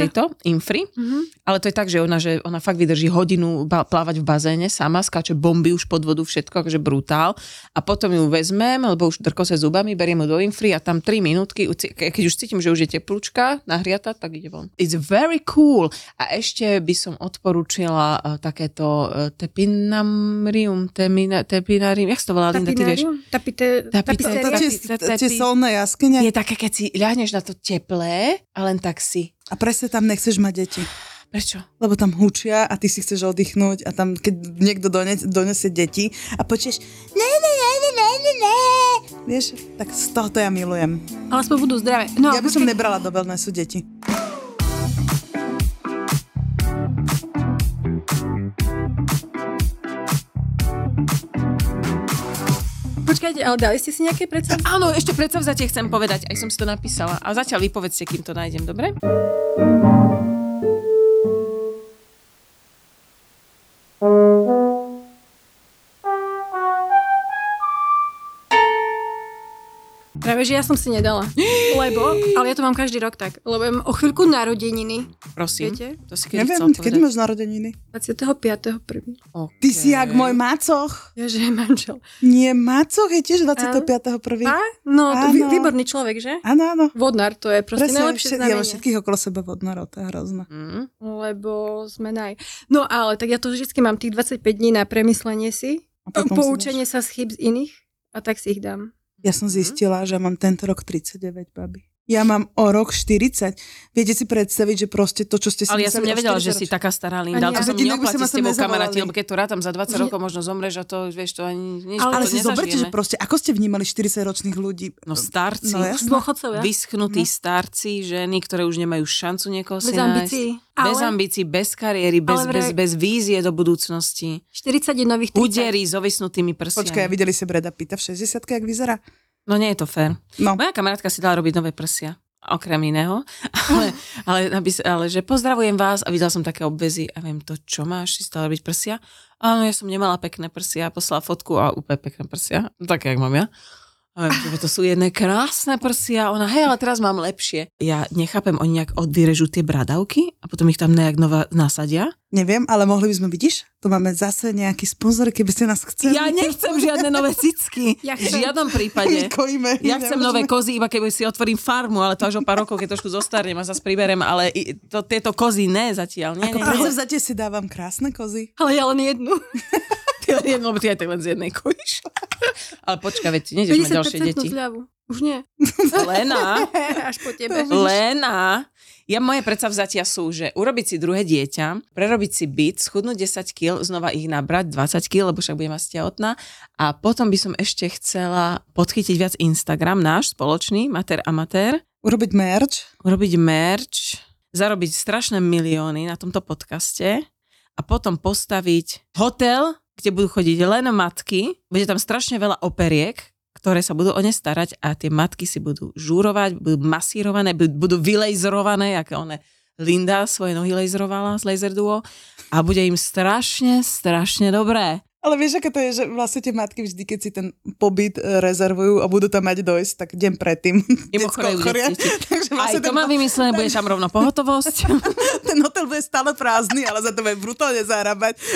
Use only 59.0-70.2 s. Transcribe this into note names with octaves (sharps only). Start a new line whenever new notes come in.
D4 A4 A#4 D5 D#5
A#3 D#4 A#4 D#5
A#2 D#3 G#3 C#4
A#3 D5
A4
A3
G#3
B3
G4
F#4
G5
G#5
D6
A4 A#4 A#5